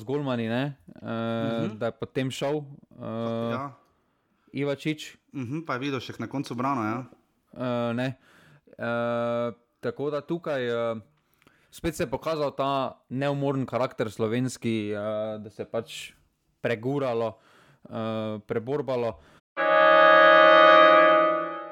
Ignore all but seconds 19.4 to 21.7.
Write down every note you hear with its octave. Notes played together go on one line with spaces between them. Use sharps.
E3 F3 D4 C#5 D#5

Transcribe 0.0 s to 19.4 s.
Gulmani, uh, mm -hmm. da je potem šel uh, ja. Ivačič. Mm -hmm, pa je videl še na koncu brano. Ja. Uh, uh, tako da tukaj. Uh, spet se je pokazal ta neumoren karakter slovenski, uh, da se je pač preguralo, uh, preborbalo.